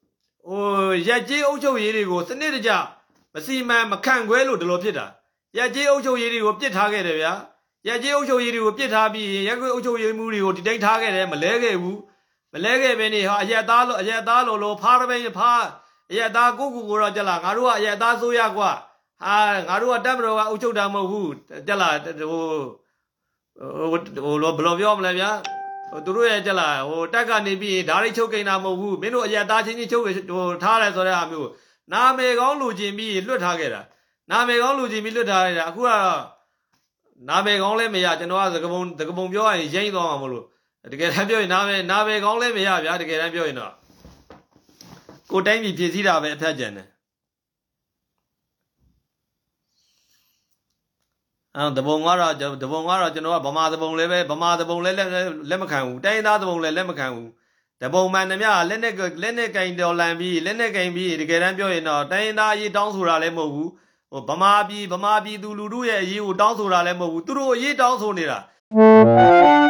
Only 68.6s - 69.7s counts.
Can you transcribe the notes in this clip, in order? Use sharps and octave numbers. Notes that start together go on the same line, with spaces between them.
A3
A#2
F3 F#5
F5
D4 F#5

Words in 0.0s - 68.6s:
ဟိုရက်ကြီးအုပ်ချုပ်ရေးတွေကိုစနစ်တကျမစီမံမခန့်ခွဲလို့ဒီလိုဖြစ်တာရက်ကြီးအုပ်ချုပ်ရေးတွေကိုပြစ်ထားခဲ့တယ်ဗျာရက်ကြီးအုပ်ချုပ်ရေးတွေကိုပြစ်ထားပြီးရက်ကွေးအုပ်ချုပ်ရေးမှုတွေကိုတိတိတ်ထားခဲ့တယ်မလဲခဲ့ဘူးမလဲခဲ့ပဲနေဟာအရက်သားလို့အရက်သားလို့လို့ဖားရပိန်ဖားအရက်သားကိုကူကိုတော့ကြလားငါတို့ကအရက်သားဆိုရကွာဟာငါတို့ကတပ်မတော်ကအုပ်ချုပ်တာမဟုတ်ဘူးကြလားဟိုဟိုဘယ်လိုပြောမလဲဗျာဟိုသူတို့ရဲ့ကြလားဟိုတက်ကနေပြီးဓာရိတ်ချုပ်ကိန်းတာမဟုတ်ဘူးမင်းတို့အရက်သားချင်းချင်းချုပ်ဟိုထားတယ်ဆိုတဲ့အားမျိုးနာမည်ကောင်းလူချင်းပြီးလွတ်ထားခဲ့တာနာမည်ကောင်းလူချင်းပြီးလွတ်ထားခဲ့တာအခုကတော့နာမည်ကောင်းလည်းမရကျွန်တော်ကသကပုံသကပုံပြောရရင်ရိမ့်သွားမှာမလို့တကယ်တမ်းပြောရင်နာမည်နာမည်ကောင်းလည်းမရဗျာတကယ်တမ်းပြောရင်တော့ကိုတိုင်းပြည်ပြည်စည်းတာပဲအဖက်ကျန်တယ်အဲတပုံကတော့တပုံကတော့ကျွန်တော်ကဗမာတပုံလည်းပဲဗမာတပုံလည်းလက်မခံဘူးတိုင်းသားတပုံလည်းလက်မခံဘူးတပုံမှန်သမျှလက်နဲ့လက်နဲ့ကင်တော်လန်ပြီးလက်နဲ့ကင်ပြီးတကယ်တမ်းပြောရင်တော့တိုင်းသားအရေးတောင်းဆိုတာလည်းမဟုတ်ဘူးဟိုဗမာပြည်ဗမာပြည်သူလူထုရဲ့အရေးကိုတောင်းဆိုတာလည်းမဟုတ်ဘူးသူတို့အရေးတောင်းဆိုနေတာ